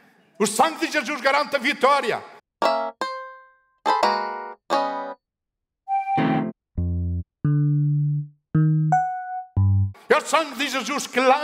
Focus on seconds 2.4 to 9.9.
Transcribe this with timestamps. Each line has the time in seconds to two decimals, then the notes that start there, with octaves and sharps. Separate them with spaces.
2.62 A#3 C#4 E5
3.01 C5
3.86 G#4 A4 C5 B5
4.03 G#3 A#3 F#4 B4 A#5
4.70 G3 B3 C#4 D#5
5.88 G5
6.18 C3 D#3 F3 A3 C4 C#4
6.77 F2
7.45 D3
8.55 D#3
8.92 F#5
9.57 G2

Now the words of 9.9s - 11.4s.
É o sangue de Jesus que,